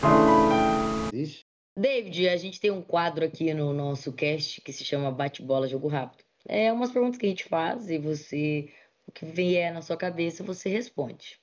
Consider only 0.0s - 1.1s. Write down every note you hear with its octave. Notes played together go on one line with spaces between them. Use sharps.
C#3 E3 A3 D4 C6
B5
G5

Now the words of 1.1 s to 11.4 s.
Ixi. David, a gente tem um quadro aqui no nosso cast que se chama Bate-Bola Jogo Rápido. É umas perguntas que a gente faz e você, o que vier na sua cabeça, você responde.